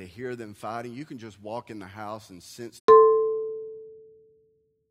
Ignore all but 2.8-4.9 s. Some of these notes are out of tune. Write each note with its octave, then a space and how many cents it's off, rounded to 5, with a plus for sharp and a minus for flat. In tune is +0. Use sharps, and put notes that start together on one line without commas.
A4 +0 C6 +0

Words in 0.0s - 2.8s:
hear them fighting. You can just walk in the house and sense